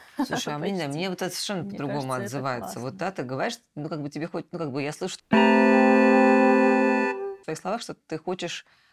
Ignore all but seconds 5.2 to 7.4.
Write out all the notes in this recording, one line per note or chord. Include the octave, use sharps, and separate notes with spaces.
A3 C4 G4 B4 A5 A#5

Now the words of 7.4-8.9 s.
твоих словах, что ты хочешь,